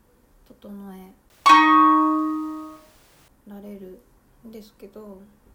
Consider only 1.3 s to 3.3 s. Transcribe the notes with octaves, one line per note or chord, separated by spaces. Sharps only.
D#4 C#6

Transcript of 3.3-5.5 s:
られるんですけど